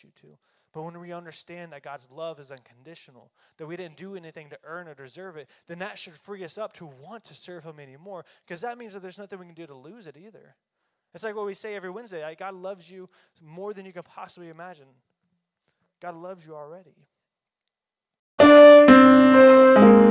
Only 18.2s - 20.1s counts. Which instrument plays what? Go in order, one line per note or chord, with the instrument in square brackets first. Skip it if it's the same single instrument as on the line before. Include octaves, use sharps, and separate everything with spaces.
[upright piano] D4 [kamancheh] D5
[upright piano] C4
[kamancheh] C5
[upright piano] G#3
A#3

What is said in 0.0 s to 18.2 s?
you to. But when we understand that God's love is unconditional, that we didn't do anything to earn or deserve it, then that should free us up to want to serve Him anymore because that means that there's nothing we can do to lose it either. It's like what we say every Wednesday like God loves you more than you can possibly imagine. God loves you already.